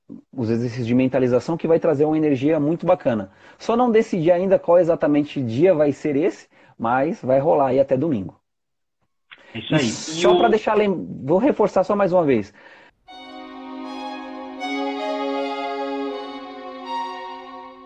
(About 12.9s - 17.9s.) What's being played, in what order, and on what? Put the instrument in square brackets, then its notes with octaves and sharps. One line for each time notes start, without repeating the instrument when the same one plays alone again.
[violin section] C4 D#4 F#4 F#5
G#5
C#4 G#4 F#5
D#5
F5
C4 F#4 F#5
A#5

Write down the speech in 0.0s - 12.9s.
os exercícios de mentalização que vai trazer uma energia muito bacana. Só não decidi ainda qual exatamente dia vai ser esse, mas vai rolar aí até domingo. É isso aí. só para deixar, vou reforçar só mais uma vez.